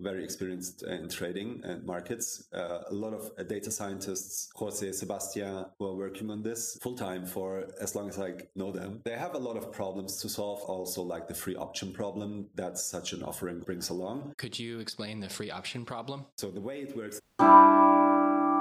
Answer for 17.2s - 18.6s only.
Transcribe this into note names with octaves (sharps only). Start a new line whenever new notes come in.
G3 D4 E4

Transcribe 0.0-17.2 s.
very experienced in trading and markets, uh, a lot of uh, data scientists, Jose, Sebastian, who are working on this full time for as long as I know them. They have a lot of problems to solve, also like the free option problem that such an offering brings along. Could you explain the free option problem? So the way it works